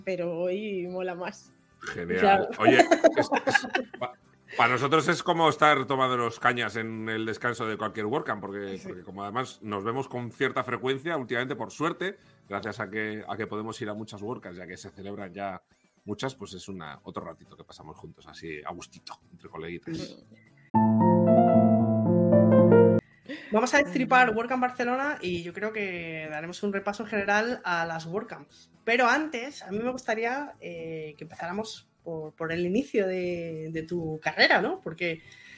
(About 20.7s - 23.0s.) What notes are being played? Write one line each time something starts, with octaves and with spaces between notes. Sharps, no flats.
A2 A5
F3 A#5
A#3 E5
F5
E5
A2
A2
F3
A2 D5
C5
F3
A#4